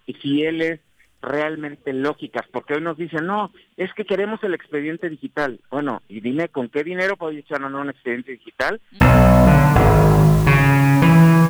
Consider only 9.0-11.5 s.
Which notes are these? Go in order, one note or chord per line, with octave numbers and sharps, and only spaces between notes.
B1
D3
G#1
C#3
E3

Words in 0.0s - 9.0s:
fieles, realmente lógicas, porque hoy nos dicen, no, es que queremos el expediente digital. Bueno, y dime, ¿con qué dinero puedo echar a andar un expediente digital?